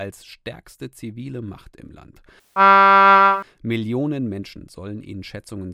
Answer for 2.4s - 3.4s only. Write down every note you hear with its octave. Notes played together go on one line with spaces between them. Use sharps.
G3